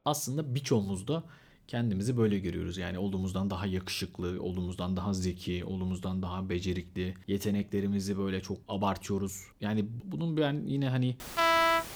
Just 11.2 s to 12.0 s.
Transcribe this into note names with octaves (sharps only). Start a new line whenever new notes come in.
E4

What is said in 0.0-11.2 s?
Aslında birçoğumuzda kendimizi böyle görüyoruz. Yani olduğumuzdan daha yakışıklı, olduğumuzdan daha zeki, olduğumuzdan daha becerikli, yeteneklerimizi böyle çok abartıyoruz. Yani bunun ben yine hani